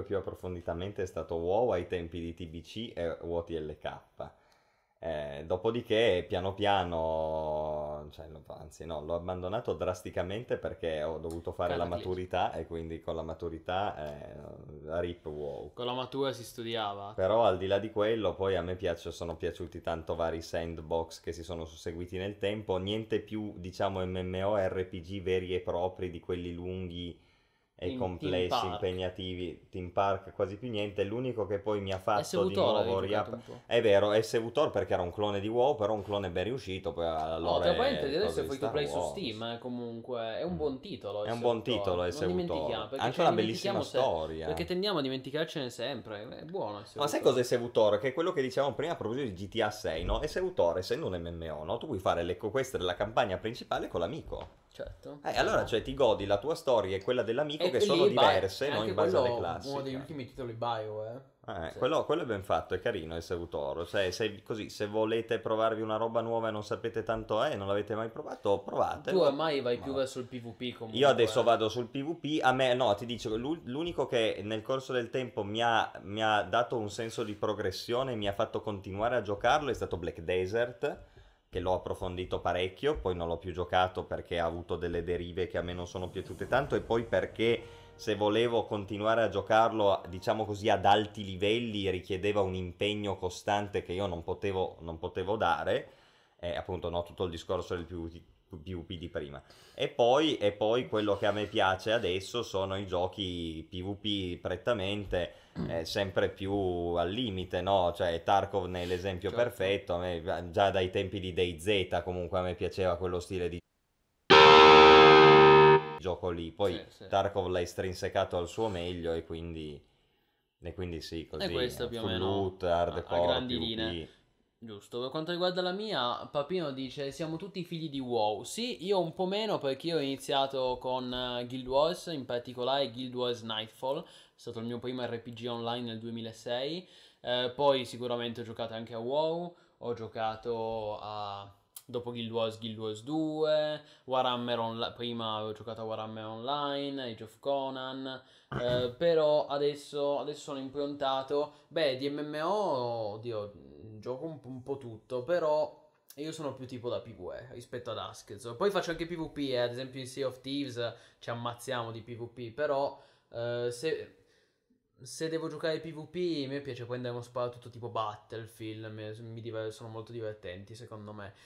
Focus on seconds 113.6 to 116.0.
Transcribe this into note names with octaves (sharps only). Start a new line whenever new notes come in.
G4 A#4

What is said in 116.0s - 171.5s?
gioco lì, poi Sì, sì. Tarkov l'ha estrinsecato al suo meglio e quindi, e quindi sì, così, E questo più o meno loot, a- a hardcore, grandi PvP. linee. Giusto, per quanto riguarda la mia, Papino dice siamo tutti figli di WoW. Sì, io un po' meno perché io ho iniziato con eh, Guild Wars, in particolare Guild Wars Nightfall, è stato il mio primo RPG online nel 2006. Eh, poi sicuramente ho giocato anche a WoW, ho giocato a... Dopo Guild Wars, Guild Wars 2, Warhammer Online, prima avevo giocato a Warhammer Online, Age of Conan, eh, però adesso, adesso sono improntato, beh di MMO, oddio, gioco un, un po' tutto, però io sono più tipo da PvE rispetto ad Askez. Poi faccio anche PvP, eh, ad esempio in Sea of Thieves ci ammazziamo di PvP, però eh, se, se devo giocare PvP a me piace prendere uno sparatutto tipo Battlefield, mi, diver- sono molto divertenti secondo me.